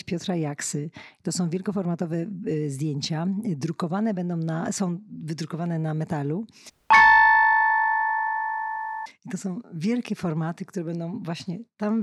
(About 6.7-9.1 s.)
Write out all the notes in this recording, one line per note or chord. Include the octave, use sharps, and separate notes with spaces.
A5 A#5 C#6 A6 C#7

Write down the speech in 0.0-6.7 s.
Piotra Jaksy. To są wielkoformatowe y, zdjęcia. Drukowane będą na, są wydrukowane na metalu.